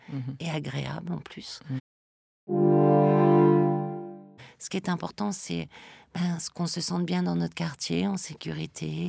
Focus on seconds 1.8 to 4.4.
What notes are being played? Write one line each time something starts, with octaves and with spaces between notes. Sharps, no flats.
D3 G3 F4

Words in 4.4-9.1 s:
Ce qui est important, c'est ben, qu'on se sente bien dans notre quartier, en sécurité,